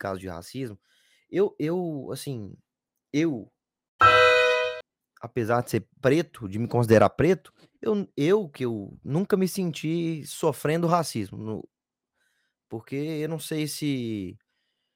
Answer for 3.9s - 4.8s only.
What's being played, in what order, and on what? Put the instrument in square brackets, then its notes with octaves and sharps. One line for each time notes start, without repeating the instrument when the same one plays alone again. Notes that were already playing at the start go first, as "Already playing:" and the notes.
[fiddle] B4 D#5 [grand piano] E6 G6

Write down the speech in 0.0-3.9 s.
caso de racismo. Eu, eu, assim, eu,